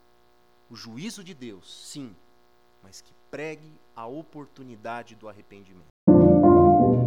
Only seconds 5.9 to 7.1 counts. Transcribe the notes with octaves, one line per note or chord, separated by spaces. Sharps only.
F2 D3 F3 D4
F2 D3 F3 F4
B2 G3